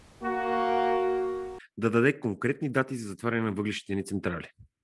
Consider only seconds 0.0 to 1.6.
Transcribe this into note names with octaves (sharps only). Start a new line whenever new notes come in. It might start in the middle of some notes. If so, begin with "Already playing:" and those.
A#3 F#4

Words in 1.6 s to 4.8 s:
да даде конкретни дати за затваряне на въглищите ни централи.